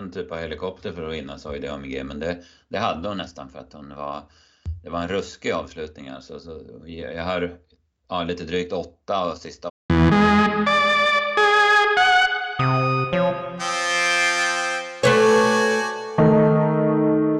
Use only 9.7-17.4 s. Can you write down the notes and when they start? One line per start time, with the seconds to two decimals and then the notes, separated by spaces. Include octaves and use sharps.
9.90 E2
10.12 G#3
10.67 D5
11.37 G#4
11.97 F#5
12.59 C3 D#6
13.13 F3 C#5
13.60 F3 C4 G5
15.03 A3 F#4 B4 C#5 D5 G#5
16.18 D#3 A3 D#4